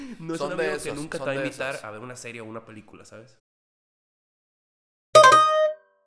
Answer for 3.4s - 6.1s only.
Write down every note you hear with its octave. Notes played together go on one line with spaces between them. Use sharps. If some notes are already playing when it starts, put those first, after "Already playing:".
D#5
C5
D#5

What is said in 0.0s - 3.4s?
No es Son un de amigo que nunca te va a invitar esos. a ver una serie o una película, ¿sabes?